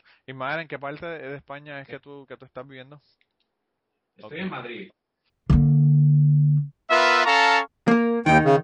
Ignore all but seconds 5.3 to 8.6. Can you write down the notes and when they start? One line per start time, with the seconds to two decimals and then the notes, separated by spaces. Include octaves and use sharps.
5.50 D3 A#3
6.90 B3 F4 A#4 B4 E5
7.26 C#4 A4 F5 A5 A#5 C#6
7.88 A#3 A#4
8.26 D#2 D#3 D#4 G5
8.44 C#3